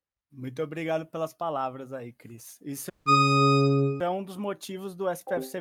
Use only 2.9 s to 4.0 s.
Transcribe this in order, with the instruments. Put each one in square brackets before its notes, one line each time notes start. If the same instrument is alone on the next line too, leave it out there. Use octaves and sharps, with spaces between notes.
[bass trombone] C#3 [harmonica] D#6